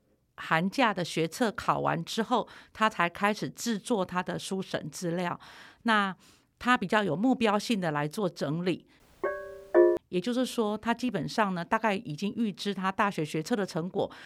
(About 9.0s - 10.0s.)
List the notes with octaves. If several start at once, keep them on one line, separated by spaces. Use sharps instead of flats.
G4 C#5 D5
F4 G4 G#4 C5 D#5